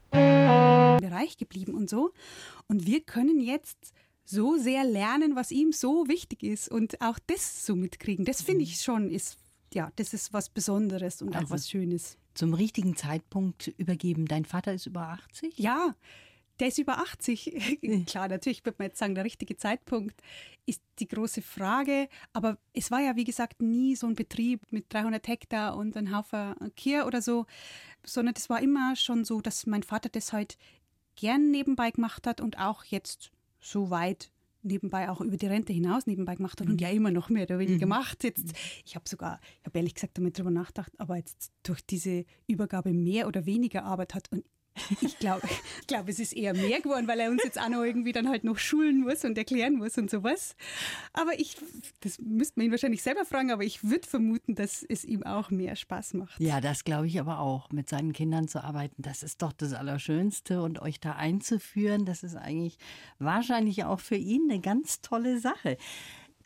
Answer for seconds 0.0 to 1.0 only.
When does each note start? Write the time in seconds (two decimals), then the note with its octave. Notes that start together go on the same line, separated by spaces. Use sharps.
0.14 D#3 C#4
0.48 B3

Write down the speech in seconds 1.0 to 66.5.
Bereich geblieben und so. Und wir können jetzt so sehr lernen, was ihm so wichtig ist und auch das so mitkriegen. Das finde ich schon ist ja, das ist was Besonderes und also auch was Schönes. Zum richtigen Zeitpunkt übergeben. Dein Vater ist über 80? Ja, der ist über 80. Klar, natürlich wird man jetzt sagen, der richtige Zeitpunkt ist die große Frage. Aber es war ja, wie gesagt, nie so ein Betrieb mit 300 Hektar und ein Haufen Kier oder so, sondern es war immer schon so, dass mein Vater das halt gern nebenbei gemacht hat und auch jetzt so weit nebenbei auch über die Rente hinaus nebenbei gemacht hat und ja immer noch mehr oder weniger mhm. macht. Jetzt, ich habe sogar, ich habe ehrlich gesagt damit drüber nachgedacht, aber jetzt durch diese Übergabe mehr oder weniger Arbeit hat und ich glaube, ich glaube, es ist eher mehr geworden, weil er uns jetzt auch noch irgendwie dann halt noch schulen muss und erklären muss und sowas. Aber ich, das müsste man ihn wahrscheinlich selber fragen, aber ich würde vermuten, dass es ihm auch mehr Spaß macht. Ja, das glaube ich aber auch. Mit seinen Kindern zu arbeiten, das ist doch das Allerschönste und euch da einzuführen, das ist eigentlich wahrscheinlich auch für ihn eine ganz tolle Sache.